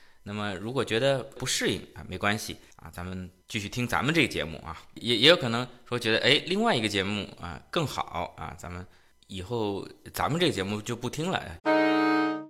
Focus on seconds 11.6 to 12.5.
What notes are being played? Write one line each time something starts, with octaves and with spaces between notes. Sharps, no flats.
D3 G#3 D#4